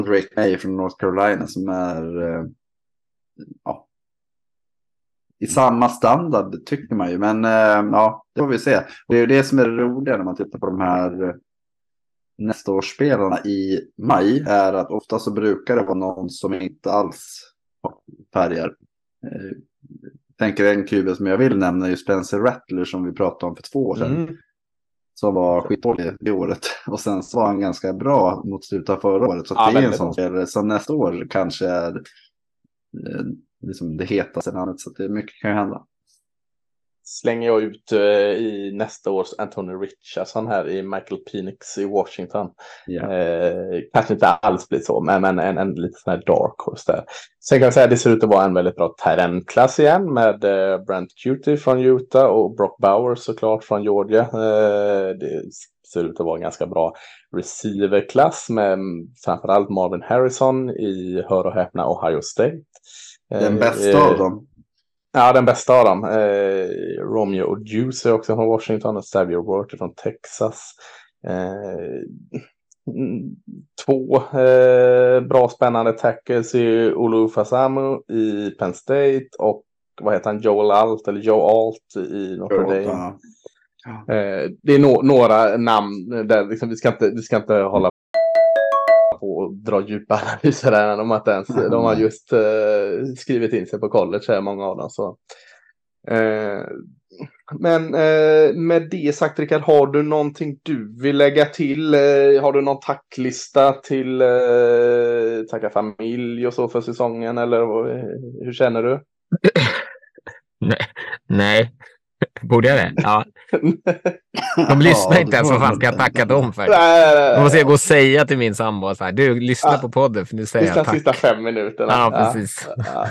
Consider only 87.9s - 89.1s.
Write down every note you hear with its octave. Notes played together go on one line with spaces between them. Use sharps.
E5
E5
C#5
C#6
E5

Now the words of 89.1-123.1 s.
på och dra djupa analyser att ens, mm. de har just eh, skrivit in sig på college här, många av dem. Så men eh, med det sagt Rickard, har du någonting du vill lägga till? Eh, har du någon tacklista till tacka familj och så för säsongen eller hur känner du? Nej, Borde jag det? Ja. De lyssnar ja, inte ens. Vad fan ska jag tacka dem för? Då måste jag gå och säga till min sambo så här. Du, lyssna ja. på podden för nu säger jag tack. sista fem minuterna. Ja, precis. Ja.